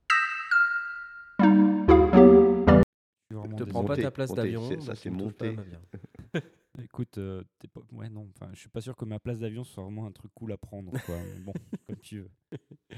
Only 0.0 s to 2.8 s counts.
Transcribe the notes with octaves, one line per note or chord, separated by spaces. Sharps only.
D#6 E6 G6 A#6 B6 E7
F6
G3 A#3 D#4
D#2 E4 F#4 G#4 F5
F#3 A#3 B3 G4
E2 C#3 E3 G3 G4 D5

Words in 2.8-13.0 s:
Je suis vraiment te prends pas Monté, ta place monté, d'avion. c'est- ça, donc c'est tu touches pas à monté. ma bière. Écoute, euh, t'es pas... ouais, non, enfin, je suis pas sûr que ma place d'avion soit vraiment un truc cool à prendre. Quoi. Mais bon, comme tu veux.